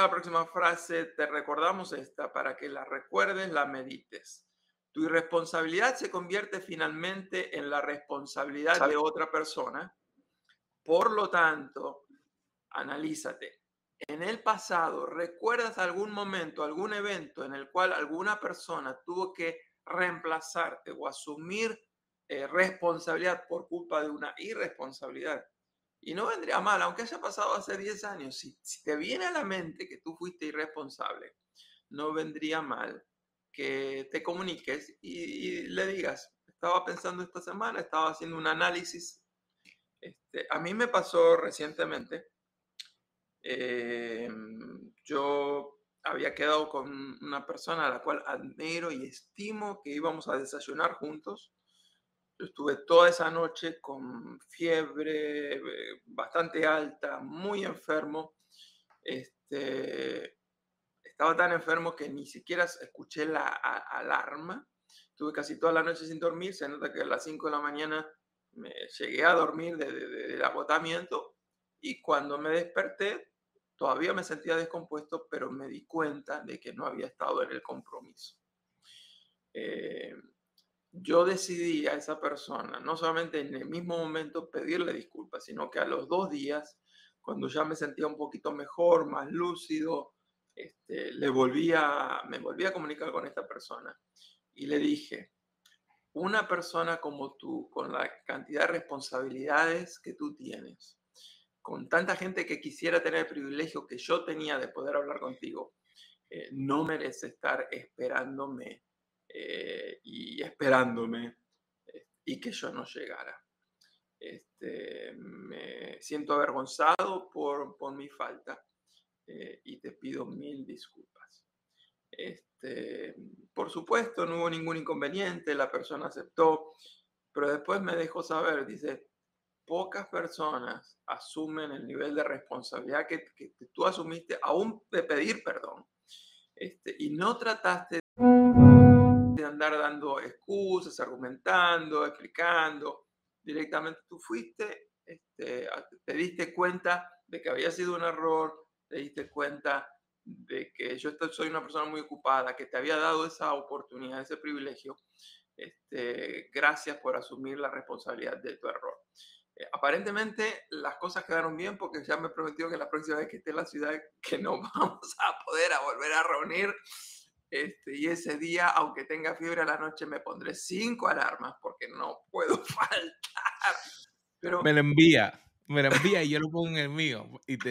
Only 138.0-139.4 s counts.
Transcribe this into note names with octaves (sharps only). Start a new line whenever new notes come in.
B3
G#1 F#2 C#3 B3